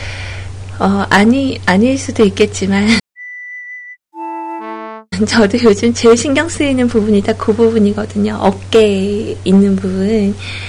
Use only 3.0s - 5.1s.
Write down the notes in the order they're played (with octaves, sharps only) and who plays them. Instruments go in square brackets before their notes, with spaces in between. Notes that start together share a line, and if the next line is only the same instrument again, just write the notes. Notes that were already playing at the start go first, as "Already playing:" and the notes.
[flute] B6
[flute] E4 [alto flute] A5
[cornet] A3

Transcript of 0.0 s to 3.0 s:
어, 아니, 아닐 수도 있겠지만,